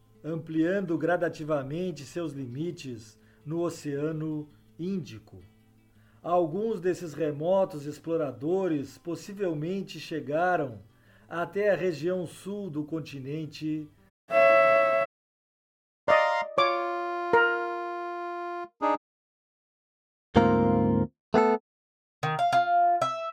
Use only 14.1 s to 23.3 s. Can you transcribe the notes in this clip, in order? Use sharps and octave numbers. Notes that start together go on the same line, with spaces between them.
C#5 E5
D5 D#5 F5 A#5 C6
F4 C#5 D6
A#4
D4 D#4 G#4
D2 G#2 A#3 C4 F4 A#4
A3 B3 G#4 A4
D#3
F5
F4
E5